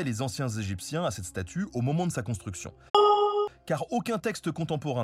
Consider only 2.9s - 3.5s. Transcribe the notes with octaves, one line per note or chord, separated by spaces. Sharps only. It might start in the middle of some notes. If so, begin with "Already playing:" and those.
G#4